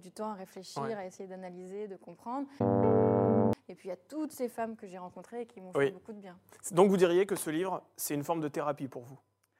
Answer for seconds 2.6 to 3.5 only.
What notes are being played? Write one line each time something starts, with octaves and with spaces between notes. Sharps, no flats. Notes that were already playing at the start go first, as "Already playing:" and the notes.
Already playing: G2 A#2
A4
A3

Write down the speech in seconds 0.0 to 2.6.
du temps à réfléchir, Ouais. à essayer d'analyser, de comprendre.